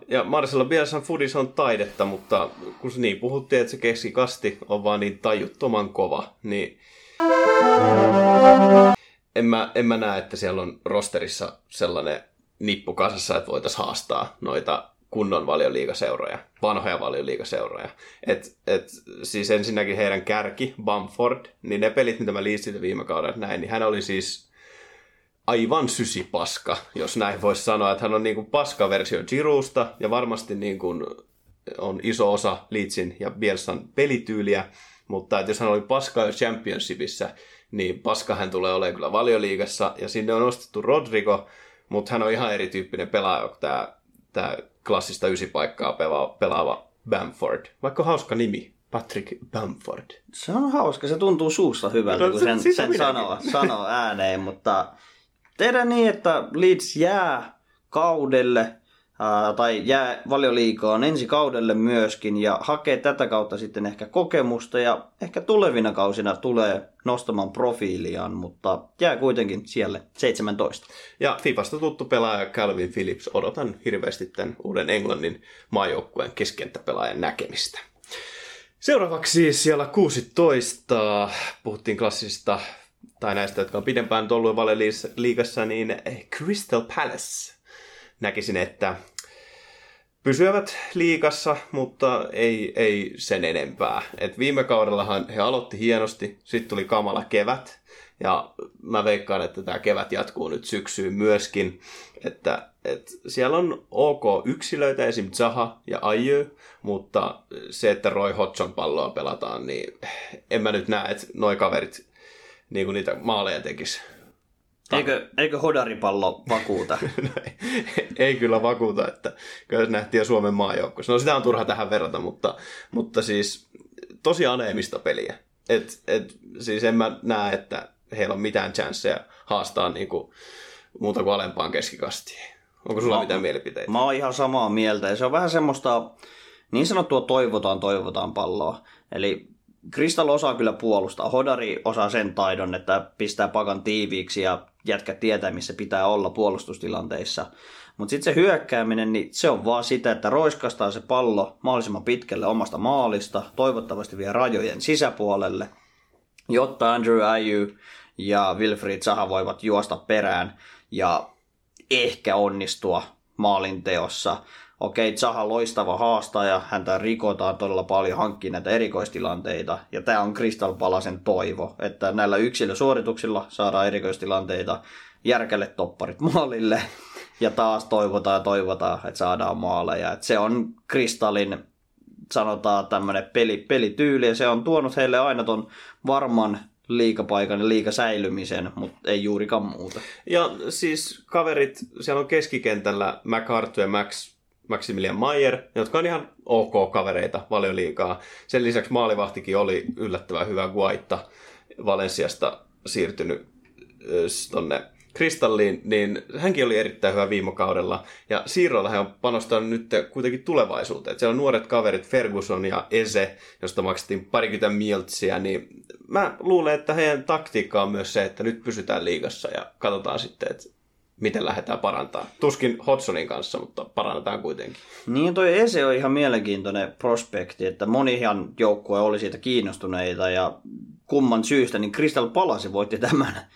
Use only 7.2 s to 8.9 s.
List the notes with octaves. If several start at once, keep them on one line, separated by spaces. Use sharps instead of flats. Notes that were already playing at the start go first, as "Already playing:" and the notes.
Already playing: E4
C5
A4
B3
A2
G3
G3
C4
G3
G3
B3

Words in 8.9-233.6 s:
en mä, en mä näe, että siellä on rosterissa sellainen nippu kasassa, että voitaisiin haastaa noita kunnon valioliigaseuroja, vanhoja valioliigaseuroja. Et, et, siis ensinnäkin heidän kärki, Bamford, niin ne pelit, mitä mä liistin viime kaudella näin, niin hän oli siis aivan sysipaska, jos näin voisi sanoa, että hän on niin kuin paska versio Giroudsta ja varmasti niin kuin on iso osa Leedsin ja Bielsan pelityyliä, mutta että jos hän oli paska jo Championshipissa, niin paska hän tulee olemaan kyllä valioliigassa. Ja sinne on nostettu Rodrigo, mutta hän on ihan erityyppinen pelaaja kuin tämä, tämä klassista ysipaikkaa pelaava, pelaava Bamford. Vaikka hauska nimi, Patrick Bamford. Se on hauska, se tuntuu suussa hyvältä, no, kun sen, siis sen sanoo, sanoo ääneen, mutta tehdään niin, että Leeds jää kaudelle tai jää valioliikaan ensi kaudelle myöskin ja hakee tätä kautta sitten ehkä kokemusta ja ehkä tulevina kausina tulee nostamaan profiiliaan, mutta jää kuitenkin siellä 17. Ja Fifasta tuttu pelaaja Calvin Phillips, odotan hirveästi tämän uuden Englannin maajoukkueen keskentäpelaajan näkemistä. Seuraavaksi siellä 16 puhuttiin klassista tai näistä, jotka on pidempään ollut liigassa, niin Crystal Palace näkisin, että pysyvät liikassa, mutta ei, ei sen enempää. Et viime kaudellahan he aloitti hienosti, sitten tuli kamala kevät, ja mä veikkaan, että tämä kevät jatkuu nyt syksyyn myöskin, että, että siellä on ok yksilöitä, esim. Zaha ja Ayew, mutta se, että Roy Hodgson palloa pelataan, niin en mä nyt näe, että noi kaverit niin kuin niitä maaleja tekisi. Eikö, eikö hodaripallo vakuuta? no ei, ei kyllä vakuuta, että kyllä se nähtiin jo Suomen maajoukkoissa. No sitä on turha tähän verrata, mutta, mutta siis tosi aneemista peliä. Et, et, siis en mä näe, että heillä on mitään chanceja haastaa niin kuin, muuta kuin alempaan keskikastiin. Onko sulla mä, mitään mielipiteitä? Mä oon ihan samaa mieltä ja se on vähän semmoista niin sanottua toivotaan toivotaan palloa. Eli Kristal osaa kyllä puolustaa. Hodari osaa sen taidon, että pistää pakan tiiviiksi ja jätkä tietää, missä pitää olla puolustustilanteissa. Mutta sitten se hyökkääminen, niin se on vaan sitä, että roiskastaa se pallo mahdollisimman pitkälle omasta maalista, toivottavasti vielä rajojen sisäpuolelle, jotta Andrew Ayew ja Wilfried Zaha voivat juosta perään ja ehkä onnistua maalinteossa okei, Zaha loistava haastaja, häntä rikotaan todella paljon, hankkii näitä erikoistilanteita, ja tämä on Crystal Palasen toivo, että näillä yksilösuorituksilla saadaan erikoistilanteita, järkelle topparit maalille, ja taas toivotaan ja toivotaan, että saadaan maaleja. Et se on Kristallin sanotaan tämmöinen peli, pelityyli, ja se on tuonut heille aina ton varman liikapaikan ja liikasäilymisen, mutta ei juurikaan muuta. Ja siis kaverit, siellä on keskikentällä McArthur ja Max Maximilian Mayer, jotka on ihan ok kavereita valioliikaa. Sen lisäksi maalivahtikin oli yllättävän hyvä Guaitta Valensiasta siirtynyt tonne Kristalliin, niin hänkin oli erittäin hyvä viime kaudella. Ja Siirrolla hän on panostanut nyt kuitenkin tulevaisuuteen. Et siellä on nuoret kaverit Ferguson ja Eze, josta maksettiin parikymmentä miltsiä. Niin mä luulen, että heidän taktiikka on myös se, että nyt pysytään liigassa ja katsotaan sitten, että miten lähdetään parantaa. Tuskin Hodsonin kanssa, mutta parannetaan kuitenkin. Niin toi Ese on ihan mielenkiintoinen prospekti, että monihan joukkue oli siitä kiinnostuneita ja kumman syystä, niin Crystal Palace voitti tämän,